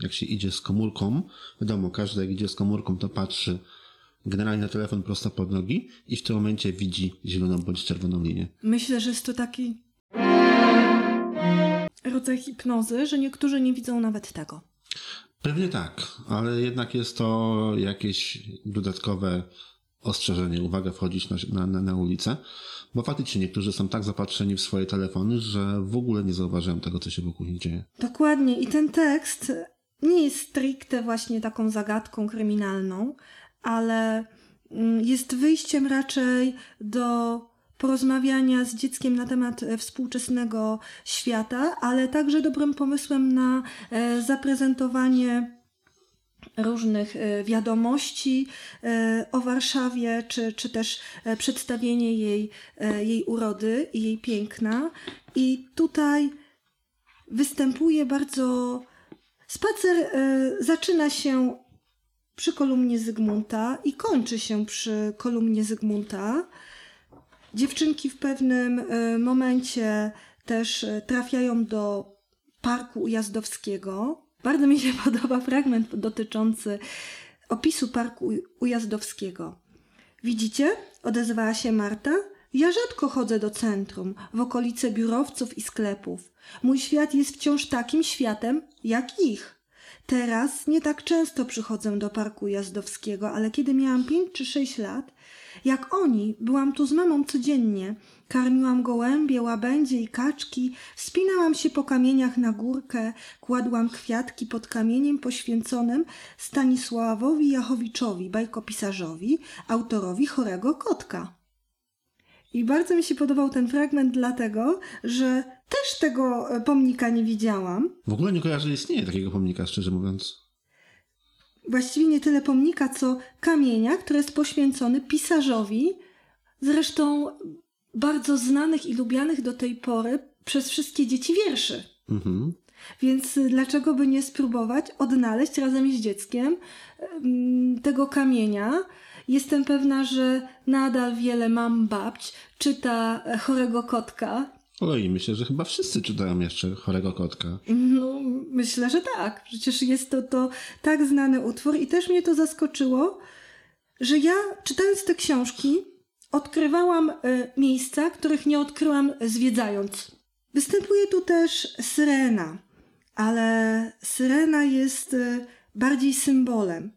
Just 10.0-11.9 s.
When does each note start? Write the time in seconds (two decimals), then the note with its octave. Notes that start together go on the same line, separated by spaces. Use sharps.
10.15 G3 A#3 C4 E4 F4
11.36 F3 D#4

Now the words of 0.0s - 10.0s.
Jak się idzie z komórką, wiadomo, każdy jak idzie z komórką, to patrzy generalnie na telefon prosto pod nogi i w tym momencie widzi zieloną bądź czerwoną linię. Myślę, że jest to taki